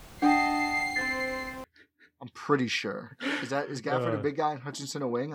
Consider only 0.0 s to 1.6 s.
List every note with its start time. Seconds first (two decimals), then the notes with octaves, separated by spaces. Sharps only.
0.22 D4 D#5 F#5 G5 A5 C7
0.96 C4 C5 A6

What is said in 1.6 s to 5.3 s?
I'm pretty sure. Is that is Gafford uh, a big guy and Hutchison a wing?